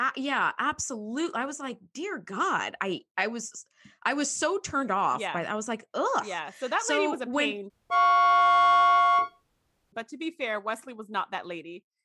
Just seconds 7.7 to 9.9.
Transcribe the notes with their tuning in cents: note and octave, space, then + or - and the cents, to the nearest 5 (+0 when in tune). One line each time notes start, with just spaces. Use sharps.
F5 +10 C#6 +0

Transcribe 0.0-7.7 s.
yeah. Absolutely. I was like, dear God. I I was I was so turned off Yeah. by I was like, ugh. Yeah. So that lady was a when- pain.